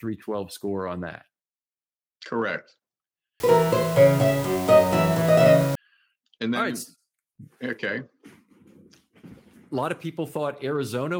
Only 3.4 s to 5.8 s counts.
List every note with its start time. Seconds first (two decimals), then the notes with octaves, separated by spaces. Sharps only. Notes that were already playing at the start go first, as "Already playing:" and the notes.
3.43 B4
3.48 E3 A#4
3.72 E3 C5
3.96 C#3 C#5
4.20 C#3 E5
4.44 F#2
4.68 F#2 D#5
4.92 E3 E5
5.16 E3
5.28 D#5
5.37 E5
5.40 C#3
5.46 D#5